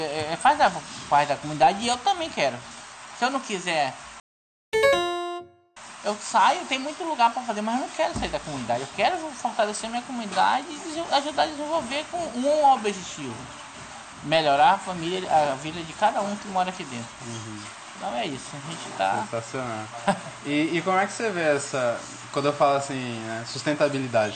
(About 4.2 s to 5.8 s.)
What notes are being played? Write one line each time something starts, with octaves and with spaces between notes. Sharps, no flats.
A4
C#5
F4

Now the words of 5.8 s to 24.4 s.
eu saio, tem muito lugar para fazer, mas eu não quero sair da comunidade. Eu quero fortalecer minha comunidade e ajudar a desenvolver com um objetivo. Melhorar a família, a vida de cada um que mora aqui dentro. Uhum. Então é isso, a gente tá. Sensacional. e, e como é que você vê essa. Quando eu falo assim, né, sustentabilidade,